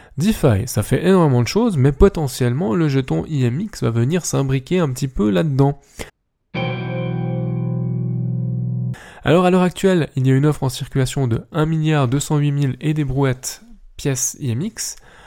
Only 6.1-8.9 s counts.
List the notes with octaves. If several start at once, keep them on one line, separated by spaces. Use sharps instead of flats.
B1 E3 F#4 C5 G5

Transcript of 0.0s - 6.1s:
DeFi. Ça fait énormément de choses, mais potentiellement le jeton IMX va venir s'imbriquer un petit peu là-dedans.